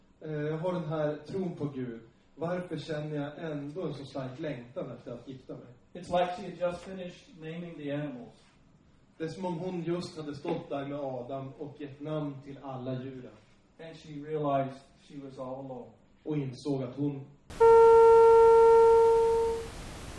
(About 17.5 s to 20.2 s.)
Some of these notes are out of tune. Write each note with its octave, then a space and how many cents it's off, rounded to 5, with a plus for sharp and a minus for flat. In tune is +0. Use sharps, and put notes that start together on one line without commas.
A#4 -35